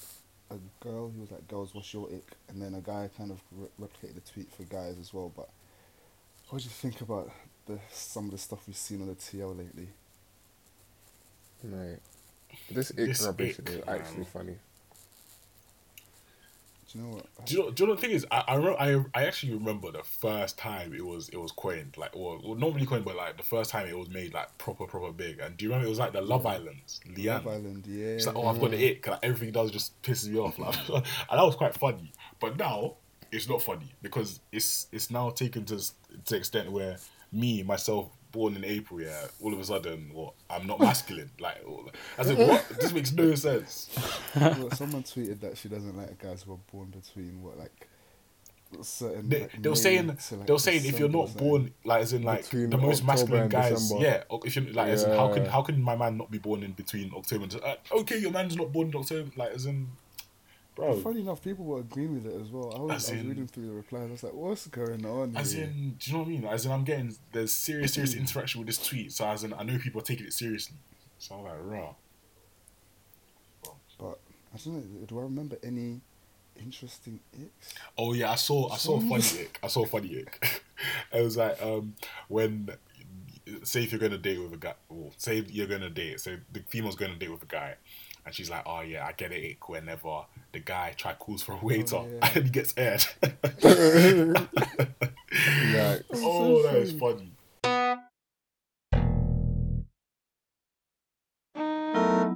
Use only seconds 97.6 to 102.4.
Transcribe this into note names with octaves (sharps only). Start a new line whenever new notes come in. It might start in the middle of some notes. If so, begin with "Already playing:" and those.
B3
E1 A#2
D#4
F#3 A3 B3 E4 A#4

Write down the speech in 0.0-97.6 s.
a girl who was like, "Girls, what's your ick?" and then a guy kind of re- replicated the tweet for guys as well. But what do you think about the some of the stuff we've seen on the TL lately? Mate. This ick This rubbish ick, is actually man. funny. Do you know what? Do you know? Do you know the thing is? I I, remember, I I actually remember the first time it was it was coined like well, well not really coined but like the first time it was made like proper proper big. And do you remember it was like the Love Island, Leanne. Love Island, yeah. It's like oh I've got the ick. Like everything does just pisses me off. Like, and that was quite funny. But now it's not funny because it's it's now taken to to extent where me myself born in April, yeah, all of a sudden, what I'm not masculine. like, all- as in what? This makes no sense. Well, someone tweeted that she doesn't like guys who are born between what like certain. They, like, they were saying to, like, they were saying if you're not born like as in like Between the most October masculine guys, December. yeah. or If you like as in how can how can my man not be born in between October and uh, okay your man's not born in October like as in bro Funny enough, people were agreeing with it as well. I was, As I was in- reading through the replies. I was like, "What's going on?" as here? in do you know what I mean as in I'm getting there's serious serious interaction with this tweet so as in I know people are taking it seriously so I'm like raw but I don't know. Do I remember any interesting icks? Oh yeah, I saw I saw a funny ick. I saw a funny ick. it was like um when say if you're gonna date with a guy well, say you're gonna date, so the female's gonna date with a guy and she's like, Oh yeah, I get it ick whenever the guy try calls for a waiter yeah. and he gets aired. Yeah. oh that is funny.